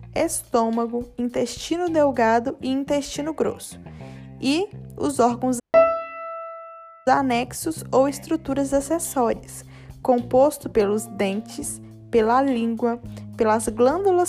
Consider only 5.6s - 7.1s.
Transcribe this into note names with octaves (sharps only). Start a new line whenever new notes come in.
E5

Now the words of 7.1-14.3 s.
anexos ou estruturas acessórias, composto pelos dentes, pela língua, pelas glândulas